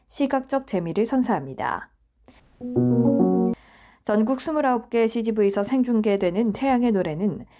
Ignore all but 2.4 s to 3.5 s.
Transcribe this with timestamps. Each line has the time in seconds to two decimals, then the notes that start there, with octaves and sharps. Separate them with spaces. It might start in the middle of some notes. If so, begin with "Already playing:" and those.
2.61 B3
2.76 B2
2.91 A#3
3.05 C#4
3.19 F#3
3.33 A#3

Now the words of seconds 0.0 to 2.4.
시각적 재미를 선사합니다.